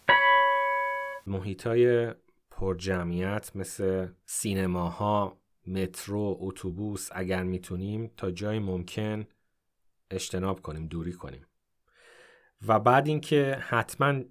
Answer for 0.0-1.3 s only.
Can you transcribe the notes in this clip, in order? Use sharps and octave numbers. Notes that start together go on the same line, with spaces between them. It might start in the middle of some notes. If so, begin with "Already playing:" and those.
C#5 B5